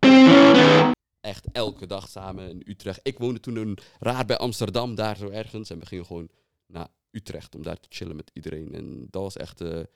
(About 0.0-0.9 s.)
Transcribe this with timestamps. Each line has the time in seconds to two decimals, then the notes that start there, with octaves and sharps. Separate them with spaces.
0.04 C4
0.27 E3 C#4
0.54 D#3 B3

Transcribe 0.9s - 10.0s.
echt elke dag samen in Utrecht. Ik woonde toen een raar bij Amsterdam, daar zo ergens. En we gingen gewoon naar Utrecht om daar te chillen met iedereen. En dat was echt eh,